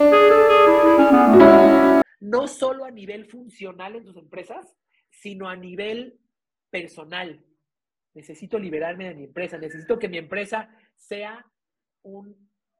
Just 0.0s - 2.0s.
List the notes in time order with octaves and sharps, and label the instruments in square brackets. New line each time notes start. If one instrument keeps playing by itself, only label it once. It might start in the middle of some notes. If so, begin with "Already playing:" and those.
Already playing: [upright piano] D4
[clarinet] G#4
A4
G#4
E4
E4
C#4
B3
A3
[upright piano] F#4
[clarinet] G#3 [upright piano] C#4 E4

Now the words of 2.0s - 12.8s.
no solo a nivel funcional en sus empresas, sino a nivel personal. Necesito liberarme de mi empresa, necesito que mi empresa sea un,